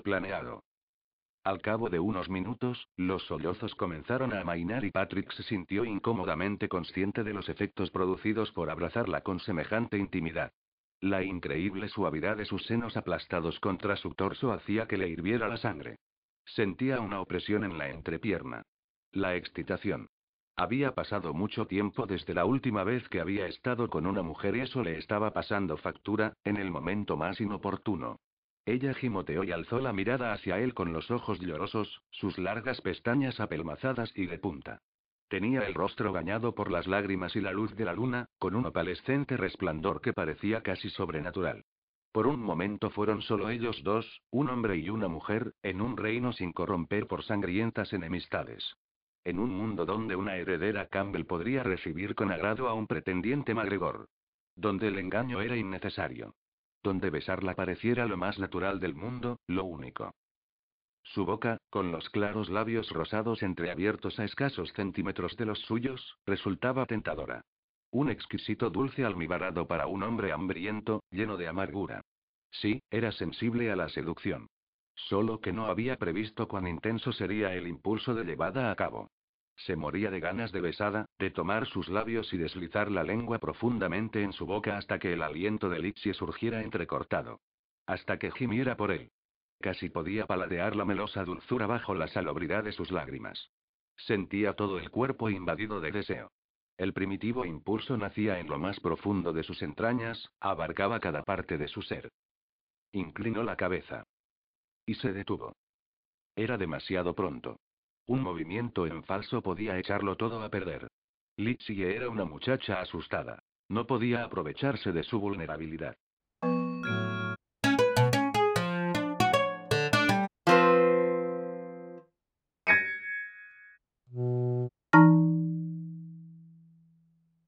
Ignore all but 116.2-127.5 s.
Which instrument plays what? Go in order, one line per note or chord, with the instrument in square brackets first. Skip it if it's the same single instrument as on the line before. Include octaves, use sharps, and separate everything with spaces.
[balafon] F3 B3 B4 [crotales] C#6
[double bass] A2 F#3 [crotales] F6 G#6 D7
[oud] C#4
B4
B2
C#4
G#4
F3
D4
F#4
C#5
D3
D4
G3
[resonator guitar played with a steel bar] F3 C4 B4
[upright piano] G#6 A#6 C#7 D#7
[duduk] B2
[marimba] E3 D#4 A5 A#5 F6 A#6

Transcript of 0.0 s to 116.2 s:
planeado. Al cabo de unos minutos, los sollozos comenzaron a amainar y Patrick se sintió incómodamente consciente de los efectos producidos por abrazarla con semejante intimidad. La increíble suavidad de sus senos aplastados contra su torso hacía que le hirviera la sangre. Sentía una opresión en la entrepierna. La excitación. Había pasado mucho tiempo desde la última vez que había estado con una mujer y eso le estaba pasando factura, en el momento más inoportuno. Ella gimoteó y alzó la mirada hacia él con los ojos llorosos, sus largas pestañas apelmazadas y de punta. Tenía el rostro bañado por las lágrimas y la luz de la luna, con un opalescente resplandor que parecía casi sobrenatural. Por un momento fueron solo ellos dos, un hombre y una mujer, en un reino sin corromper por sangrientas enemistades. En un mundo donde una heredera Campbell podría recibir con agrado a un pretendiente MacGregor. Donde el engaño era innecesario. Donde besarla pareciera lo más natural del mundo, lo único. Su boca, con los claros labios rosados entreabiertos a escasos centímetros de los suyos, resultaba tentadora. Un exquisito dulce almibarado para un hombre hambriento, lleno de amargura. Sí, era sensible a la seducción. Solo que no había previsto cuán intenso sería el impulso de llevada a cabo. Se moría de ganas de besada, de tomar sus labios y deslizar la lengua profundamente en su boca hasta que el aliento de Lixie surgiera entrecortado. Hasta que gimiera por él. Casi podía paladear la melosa dulzura bajo la salobridad de sus lágrimas. Sentía todo el cuerpo invadido de deseo. El primitivo impulso nacía en lo más profundo de sus entrañas, abarcaba cada parte de su ser. Inclinó la cabeza. Y se detuvo. Era demasiado pronto. Un movimiento en falso podía echarlo todo a perder. Litsie era una muchacha asustada. No podía aprovecharse de su vulnerabilidad.